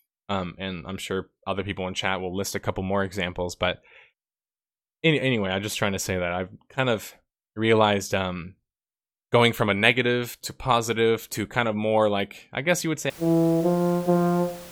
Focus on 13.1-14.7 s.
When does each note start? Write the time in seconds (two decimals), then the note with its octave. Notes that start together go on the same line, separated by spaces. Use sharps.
13.21 E3
13.63 F3
14.07 F3